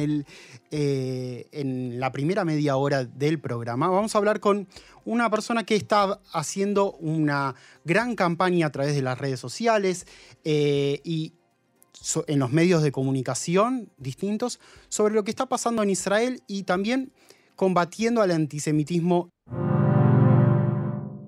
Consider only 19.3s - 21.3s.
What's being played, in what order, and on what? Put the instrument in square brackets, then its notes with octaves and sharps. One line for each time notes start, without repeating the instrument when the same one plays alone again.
[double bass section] G#2 B2 D3 F3 G3